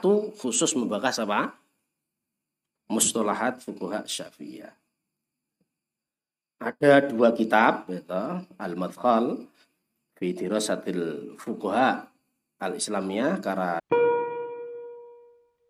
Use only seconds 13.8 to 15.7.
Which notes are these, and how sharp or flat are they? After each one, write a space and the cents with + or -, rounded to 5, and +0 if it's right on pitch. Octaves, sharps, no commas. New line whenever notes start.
A#4 +40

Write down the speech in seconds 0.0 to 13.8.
khusus membahas apa? Mustalahat fukuha Syafi'iyah. Ada dua kitab gitu, Al-Madkhal fi dirasatil fukuha al-Islamiyah